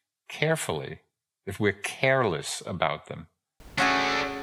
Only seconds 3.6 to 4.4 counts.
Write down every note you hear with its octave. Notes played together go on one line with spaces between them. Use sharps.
A3 C#4 D4 F#4 G#4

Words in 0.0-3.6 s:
carefully, if we're careless about them